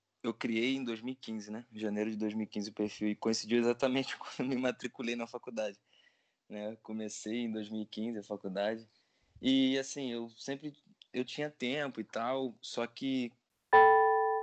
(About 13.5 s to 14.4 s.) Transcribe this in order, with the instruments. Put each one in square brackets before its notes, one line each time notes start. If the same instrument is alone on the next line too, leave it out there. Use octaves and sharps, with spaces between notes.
[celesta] A4 G5 B5 A6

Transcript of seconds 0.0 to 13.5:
eu criei em 2015, né, em janeiro de 2015 o perfil e coincidiu exatamente quando me matriculei na faculdade, né, comecei em 2015 a faculdade e assim, eu sempre, eu tinha tempo e tal, só que